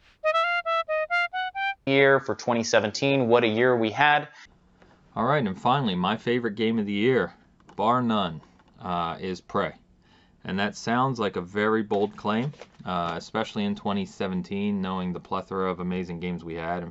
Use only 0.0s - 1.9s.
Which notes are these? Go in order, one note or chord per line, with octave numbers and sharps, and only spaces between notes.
D#5
E5
F5
E5
D#5
F5
F#5
G5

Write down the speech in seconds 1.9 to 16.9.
year for 2017, what a year we had. All right, and finally, my favorite game of the year, bar none, uh, is Prey. And that sounds like a very bold claim, uh, especially in 2017, knowing the plethora of amazing games we had. In